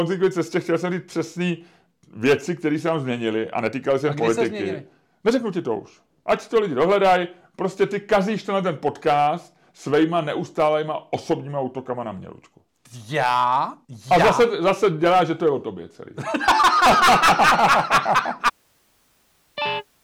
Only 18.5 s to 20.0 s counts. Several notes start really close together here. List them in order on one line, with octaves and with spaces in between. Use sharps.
D5 A5 G#4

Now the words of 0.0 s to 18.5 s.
o Honzíkovy cestě, chtěl jsem říct přesný věci, které se tam změnily a netýkaly se se politiky. Neřeknu ti to už. Ať to lidi dohledají, prostě ty kazíš to na ten podcast svejma neustálejma osobníma útokama na mě, Lučku. Já? A Já? zase, zase dělá, že to je o tobě celý.